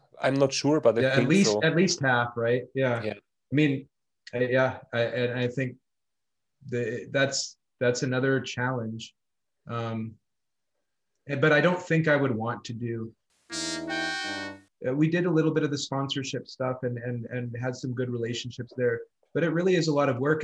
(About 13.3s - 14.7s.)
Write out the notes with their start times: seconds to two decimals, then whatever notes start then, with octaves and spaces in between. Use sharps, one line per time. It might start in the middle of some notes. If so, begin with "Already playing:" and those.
13.51 E2 A#3 D#4 E4
13.89 F#4 G5
14.23 G2 D#4